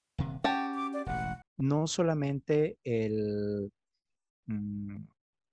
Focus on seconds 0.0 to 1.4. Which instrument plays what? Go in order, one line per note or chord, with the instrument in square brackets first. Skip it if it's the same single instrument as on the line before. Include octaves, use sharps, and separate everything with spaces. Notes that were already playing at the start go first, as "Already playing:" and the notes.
[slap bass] D#1 C3
[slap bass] C#4 [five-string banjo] F#4 G4 A5 [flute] G5
[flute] D6
D5
[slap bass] E1 A1 [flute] F#5